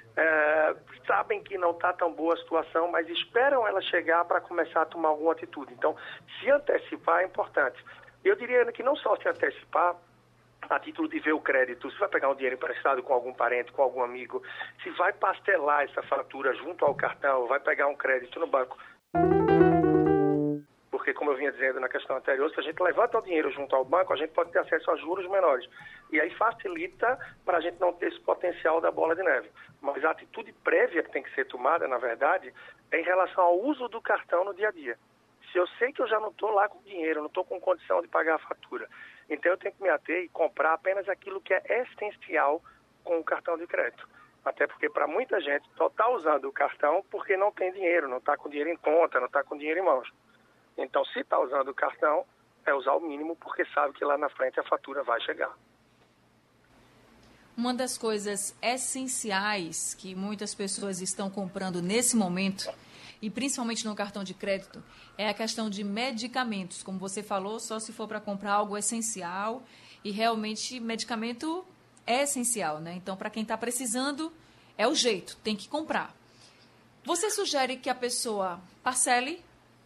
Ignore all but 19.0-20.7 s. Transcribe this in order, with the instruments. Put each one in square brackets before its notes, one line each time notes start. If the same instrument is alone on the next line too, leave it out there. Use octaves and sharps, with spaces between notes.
[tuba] E3 [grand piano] F4
[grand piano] F#4
G4
A4
[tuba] E3 [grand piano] G4
[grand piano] F#4
F4
[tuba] D#3 [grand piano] F#4
[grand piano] F#4
G4
[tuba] D3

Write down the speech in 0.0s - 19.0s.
é, sabem que não está tão boa a situação, mas esperam ela chegar para começar a tomar alguma atitude. Então, se antecipar é importante. Eu diria que não só se antecipar, a título de ver o crédito, se vai pegar um dinheiro emprestado com algum parente, com algum amigo, se vai parcelar essa fatura junto ao cartão, vai pegar um crédito no banco,